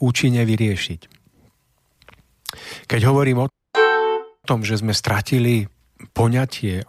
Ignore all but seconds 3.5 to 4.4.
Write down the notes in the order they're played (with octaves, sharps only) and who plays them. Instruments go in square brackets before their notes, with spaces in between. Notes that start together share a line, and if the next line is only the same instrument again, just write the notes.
[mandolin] C4 F#4 A4 G5